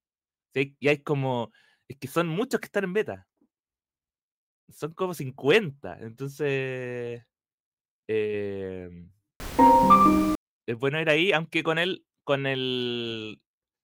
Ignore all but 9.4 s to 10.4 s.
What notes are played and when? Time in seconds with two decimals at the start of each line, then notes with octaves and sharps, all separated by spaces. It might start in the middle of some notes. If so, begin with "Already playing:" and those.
9.58 C4 A#5
9.83 G3
9.90 D6
10.05 D#4